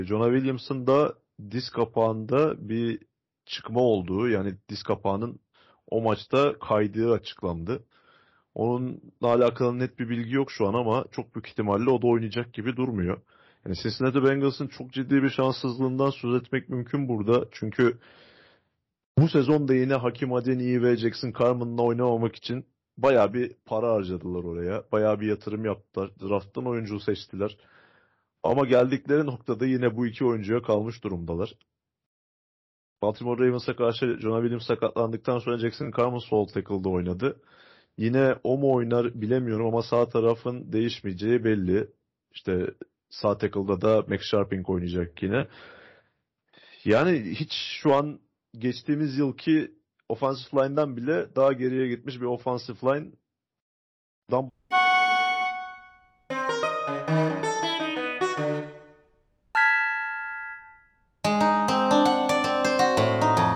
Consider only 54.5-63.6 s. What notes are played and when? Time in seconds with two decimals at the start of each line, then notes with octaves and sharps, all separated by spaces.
54.72 F#5 C#6
56.30 C4
56.49 A#4
56.63 D#5
56.87 C#3
57.08 D#3
57.30 F#2
57.43 A4
57.63 E4
57.80 D#4
57.96 B3
58.21 F#4
58.37 D3
59.55 A5 F6 G6 G#6 B6
61.24 G#3
61.40 D#4
61.68 C4
61.91 D4
62.05 F#5
62.29 D5
62.44 C4
62.64 C5
62.79 F#4
62.97 A2
63.21 D#4
63.37 F2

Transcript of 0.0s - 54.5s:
Jonah Williams'ın da diz kapağında bir çıkma olduğu yani diz kapağının o maçta kaydığı açıklandı. Onunla alakalı net bir bilgi yok şu an ama çok büyük ihtimalle o da oynayacak gibi durmuyor. Yani Cincinnati Bengals'ın çok ciddi bir şanssızlığından söz etmek mümkün burada. Çünkü bu sezon da yine Hakim Adeniyi ve Jackson Carmen'la oynamamak için baya bir para harcadılar oraya. Baya bir yatırım yaptılar. Draft'tan oyuncu seçtiler. Ama geldikleri noktada yine bu iki oyuncuya kalmış durumdalar. Baltimore Ravens'a karşı Jonah Williams sakatlandıktan sonra Jackson Carmen sol tackle'da oynadı. Yine o mu oynar bilemiyorum ama sağ tarafın değişmeyeceği belli. İşte sağ tackle'da da Max Sharping oynayacak yine. Yani hiç şu an geçtiğimiz yılki offensive line'dan bile daha geriye gitmiş bir offensive line'dan